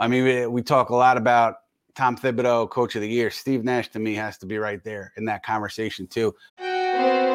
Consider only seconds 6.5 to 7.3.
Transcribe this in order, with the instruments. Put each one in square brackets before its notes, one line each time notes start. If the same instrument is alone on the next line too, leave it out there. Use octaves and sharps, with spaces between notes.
[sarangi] F#4 [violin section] G5
[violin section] B3 C4 C5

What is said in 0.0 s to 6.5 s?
I mean, we, we talk a lot about Tom Thibodeau, coach of the year. Steve Nash, to me, has to be right there in that conversation, too.